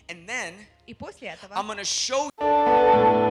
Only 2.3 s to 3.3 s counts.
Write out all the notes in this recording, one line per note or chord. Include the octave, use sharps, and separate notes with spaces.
D4 A4
B3
A2